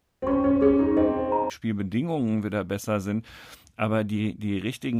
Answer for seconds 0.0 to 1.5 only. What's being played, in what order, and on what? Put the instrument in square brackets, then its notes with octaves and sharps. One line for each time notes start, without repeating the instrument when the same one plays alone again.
[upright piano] C4
[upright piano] C#4 [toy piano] C#6
[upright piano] C#4
[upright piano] C#4 [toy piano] G#4
[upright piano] D#4
[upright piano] C4 [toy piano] D#5
[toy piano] A#5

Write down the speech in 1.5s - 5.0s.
Spielbedingungen wieder besser sind. Aber die, die richtigen